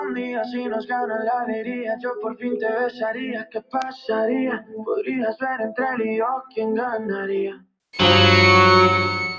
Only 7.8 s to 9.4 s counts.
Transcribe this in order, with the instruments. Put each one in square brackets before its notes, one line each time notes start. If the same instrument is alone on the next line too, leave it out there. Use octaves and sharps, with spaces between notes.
[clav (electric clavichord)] G2 F3 [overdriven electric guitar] F#3 [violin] C#7